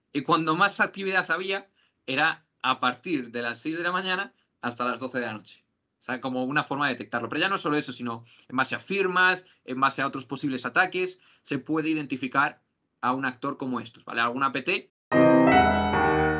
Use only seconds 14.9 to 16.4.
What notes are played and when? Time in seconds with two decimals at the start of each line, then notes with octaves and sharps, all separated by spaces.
15.12 C3 E3 C4 D#5
15.47 E5
15.52 E1 F#5
15.93 D#2 D#3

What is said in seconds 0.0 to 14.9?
Y cuando más actividad había, era a partir de las 6 de la mañana hasta las 12 de la noche. O sea, como una forma de detectarlo. Pero ya no solo eso, sino en base a firmas, en base a otros posibles ataques, se puede identificar a un actor como estos, ¿vale? Alguna APT,